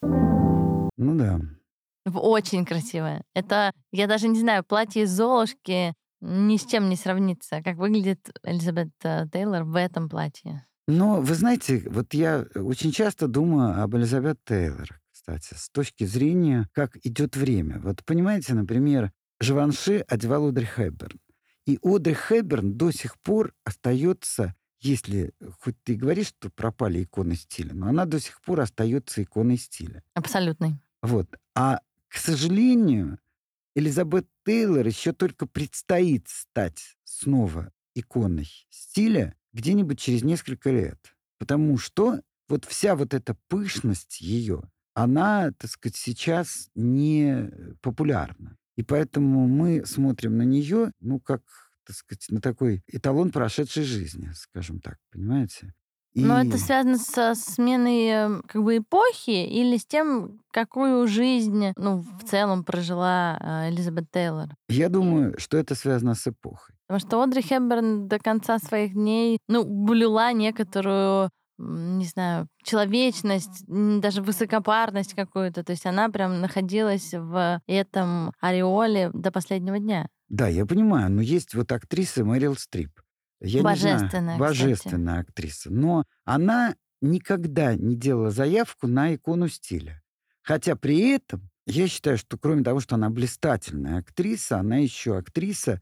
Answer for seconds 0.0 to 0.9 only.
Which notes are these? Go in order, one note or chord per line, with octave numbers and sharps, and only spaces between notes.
E2 C3 E3 D4
C4
A3
C4
G2 E3